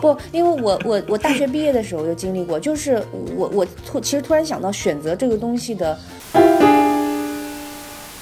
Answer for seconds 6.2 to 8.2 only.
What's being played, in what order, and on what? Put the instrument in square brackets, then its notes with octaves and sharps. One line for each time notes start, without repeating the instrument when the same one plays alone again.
[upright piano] E4 F4 G4
D4 G#4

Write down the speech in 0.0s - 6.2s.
不，因为我我我大学毕业的时候就经历过，就是我我突其实突然想到选择这个东西的